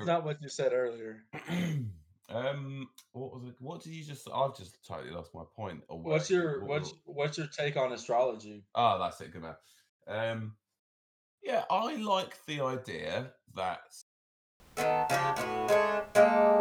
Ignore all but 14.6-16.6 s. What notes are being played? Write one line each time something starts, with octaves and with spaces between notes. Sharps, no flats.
D#3 F#3 B3 A4
C#3 F3 D4 G4
A2 B3 F4 F#4
G#3 A3 C#4 D4
G#3 A#3 G4 A4